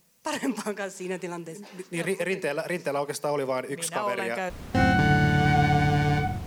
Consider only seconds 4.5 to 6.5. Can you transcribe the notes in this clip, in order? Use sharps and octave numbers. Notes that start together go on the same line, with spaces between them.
C#2 F#2 A2 C4 F#5
D3